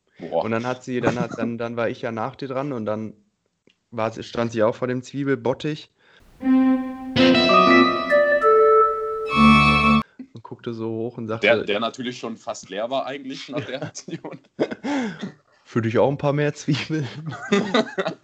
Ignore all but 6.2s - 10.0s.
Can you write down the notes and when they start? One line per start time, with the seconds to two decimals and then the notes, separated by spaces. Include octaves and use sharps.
6.45 C4
7.17 F2 B3 C4 C5
7.35 B3 E5
7.49 F#3 D#5 D6 D#6
7.67 A#2 C4 B6
8.11 D5
8.42 A4
9.30 D2 A3 C#6 D6 E6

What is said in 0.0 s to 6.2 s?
Boah. Und dann hat sie, dann hat, dann, dann war ich ja nach dir dran und dann war, stand sie auch vor dem Zwiebelbottich